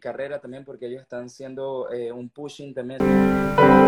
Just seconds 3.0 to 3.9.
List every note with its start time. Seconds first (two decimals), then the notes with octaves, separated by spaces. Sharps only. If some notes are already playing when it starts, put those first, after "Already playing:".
Already playing: D3 G3 C4
3.58 D3 G3 C4 B4